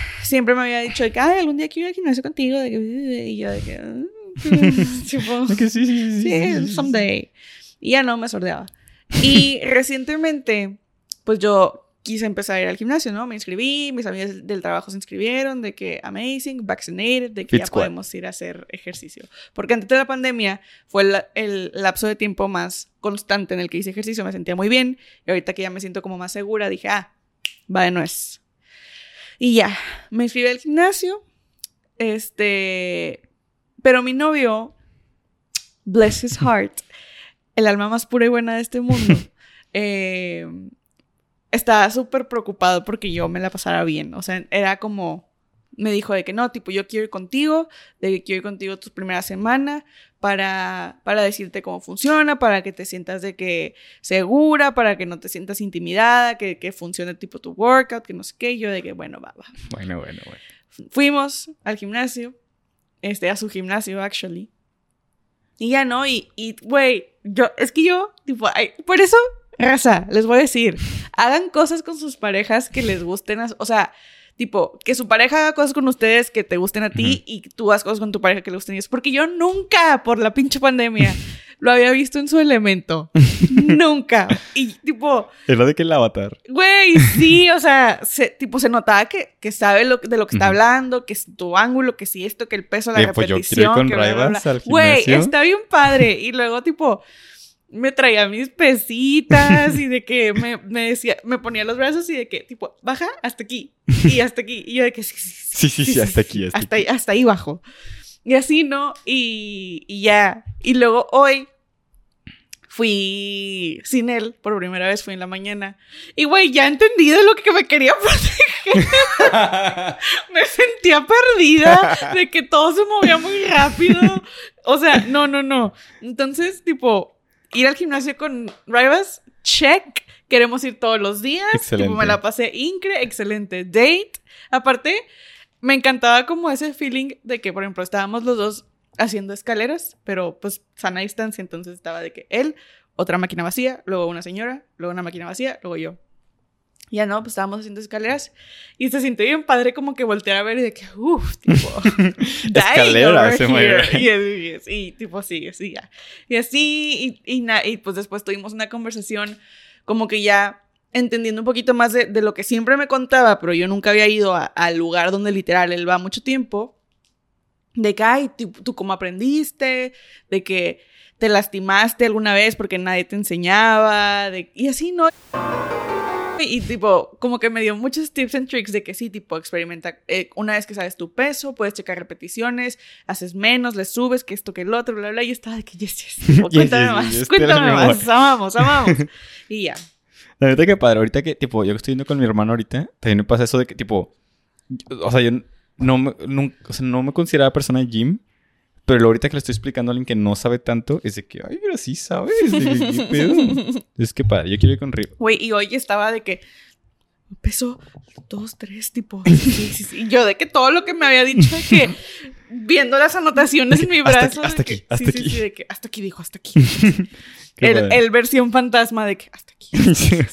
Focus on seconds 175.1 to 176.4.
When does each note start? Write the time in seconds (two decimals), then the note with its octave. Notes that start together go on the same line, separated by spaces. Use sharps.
175.34 B1 A2 F3 G#3 C4 C5 D5
175.52 B4 C#5
175.71 G#4 A#4
175.89 G4 A4
176.07 F#4 G#4